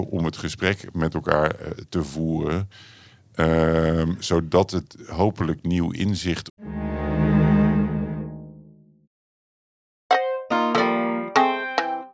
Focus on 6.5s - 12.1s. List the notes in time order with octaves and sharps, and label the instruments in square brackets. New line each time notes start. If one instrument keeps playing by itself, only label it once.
[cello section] D2 D#3 G#3
[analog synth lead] C5 [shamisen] D#5 E5 F#5
[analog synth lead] A#3 [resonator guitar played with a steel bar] D#4 F4
[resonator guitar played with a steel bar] F3 G3 [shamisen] A3 D5
[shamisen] G#3 A3 [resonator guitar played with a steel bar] C4 [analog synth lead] G5
[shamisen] E3